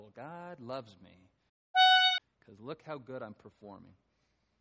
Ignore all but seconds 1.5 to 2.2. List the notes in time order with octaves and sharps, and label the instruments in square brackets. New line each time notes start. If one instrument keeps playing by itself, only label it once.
[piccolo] F#5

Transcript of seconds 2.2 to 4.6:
because look how good I'm performing.